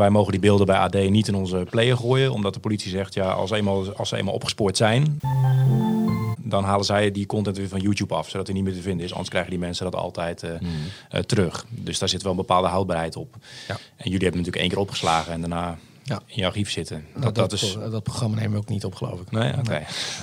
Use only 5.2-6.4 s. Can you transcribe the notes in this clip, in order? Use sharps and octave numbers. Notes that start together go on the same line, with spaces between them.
C3 A5
G5
A5
F3 A3
A5
A2 C6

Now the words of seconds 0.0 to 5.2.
Wij mogen die beelden bij AD niet in onze player gooien. Omdat de politie zegt, ja, als, eenmaal, als ze eenmaal opgespoord zijn...